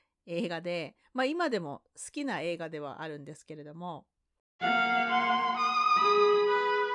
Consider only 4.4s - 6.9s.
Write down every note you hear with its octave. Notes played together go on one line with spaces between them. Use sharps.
A#3 F5 F#5
C6
D#6
G#4 B5
B4